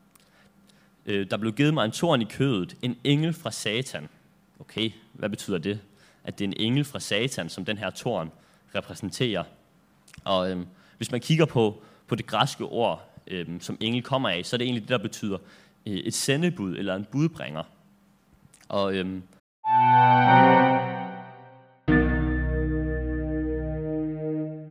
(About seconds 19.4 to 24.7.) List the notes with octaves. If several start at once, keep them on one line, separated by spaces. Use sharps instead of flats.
B2 F#5 G5 A5
C3 F#3 A#5
B1 B2 D#3 A6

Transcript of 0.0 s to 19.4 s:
Øh, der blev givet mig en torn i kødet, en engel fra Satan. Okay, hvad betyder det? At det er en engel fra Satan, som den her torn repræsenterer. Og øhm, hvis man kigger på, på det græske ord, øhm, som engel kommer af, så er det egentlig det, der betyder øh, et sendebud eller en budbringer. Og øhm,